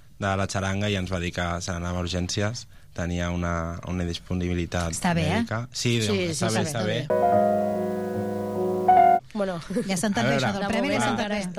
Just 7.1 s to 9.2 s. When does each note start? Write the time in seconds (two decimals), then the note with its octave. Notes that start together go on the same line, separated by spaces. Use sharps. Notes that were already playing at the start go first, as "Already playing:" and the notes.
Already playing: G#2 F#3 B4 C#5 D#5
7.22 F5
7.32 G#2 D#5
7.73 F#3
8.14 G#2
8.55 F#3
8.88 F#5
8.97 F5